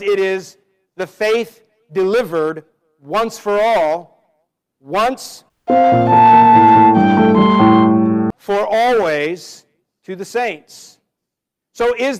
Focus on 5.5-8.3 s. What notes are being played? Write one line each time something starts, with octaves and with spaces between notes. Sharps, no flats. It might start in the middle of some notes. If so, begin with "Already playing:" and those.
C4 F5
A#2
A#3 A5
A#3
A2
A2
G2 G5
A3
G3 C6
A2